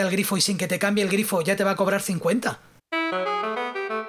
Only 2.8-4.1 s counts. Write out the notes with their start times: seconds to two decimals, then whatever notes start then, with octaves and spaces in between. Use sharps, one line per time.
2.93 E4
3.12 F#3
3.26 G#4
3.43 A3
3.56 B3
3.75 G4
3.90 A3